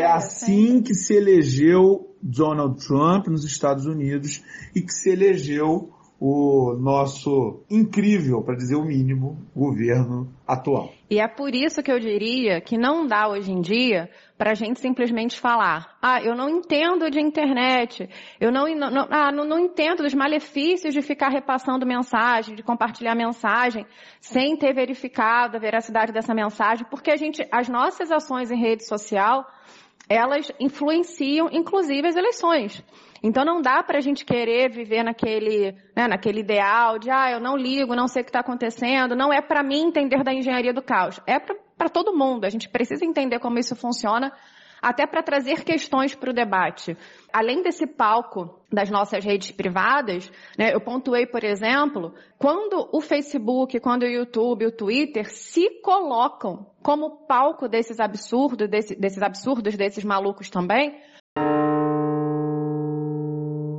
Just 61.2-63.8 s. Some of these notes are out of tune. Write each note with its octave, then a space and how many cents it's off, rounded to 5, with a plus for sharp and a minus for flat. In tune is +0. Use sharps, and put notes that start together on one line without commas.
D3 +40 A4 -45 A#5 +0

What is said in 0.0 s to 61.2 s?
E é assim que se elegeu Donald Trump nos Estados Unidos e que se elegeu o nosso incrível, para dizer o mínimo, governo atual. E é por isso que eu diria que não dá hoje em dia para a gente simplesmente falar, ah, eu não entendo de internet, eu não, não, ah, não, não entendo dos malefícios de ficar repassando mensagem, de compartilhar mensagem, sem ter verificado a veracidade dessa mensagem, porque a gente, as nossas ações em rede social, elas influenciam, inclusive, as eleições. Então não dá para a gente querer viver naquele, né, naquele ideal de, ah, eu não ligo, não sei o que está acontecendo. Não é para mim entender da engenharia do caos. É para todo mundo. A gente precisa entender como isso funciona, até para trazer questões para o debate. Além desse palco das nossas redes privadas, né, eu pontuei, por exemplo, quando o Facebook, quando o YouTube, o Twitter se colocam como palco desses absurdos, desse, desses absurdos, desses malucos também,